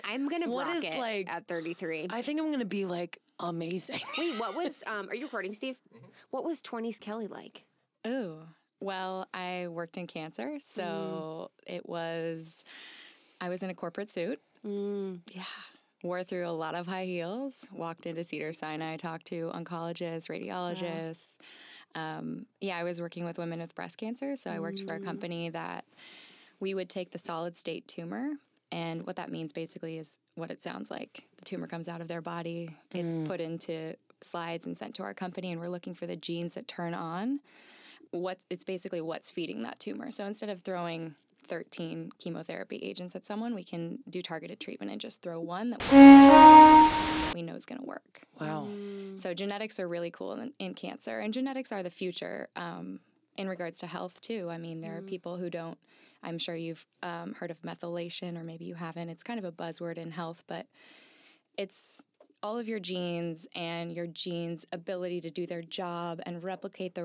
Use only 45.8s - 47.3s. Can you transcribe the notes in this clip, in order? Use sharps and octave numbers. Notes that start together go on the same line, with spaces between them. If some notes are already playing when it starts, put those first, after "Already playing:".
C#4
D#4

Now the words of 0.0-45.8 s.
I'm gonna What rock is, it like- at 33. I think I'm going to be like amazing. Wait, what was um are you recording, Steve? What was 20s Kelly like? Ooh. Well, I worked in cancer, so mm. it was, I was in a corporate suit. Mm. Yeah. Wore through a lot of high heels, walked into Cedar Sinai, talked to oncologists, radiologists. Um, yeah, I was working with women with breast cancer, so I worked for a mm. company that we would take the solid state tumor. And what that means basically is what it sounds like. The tumor comes out of their body, it's put into slides and sent to our company, and we're looking for the genes that turn on what's it's basically what's feeding that tumor. So instead of throwing 13 chemotherapy agents at someone, we can do targeted treatment and just throw one that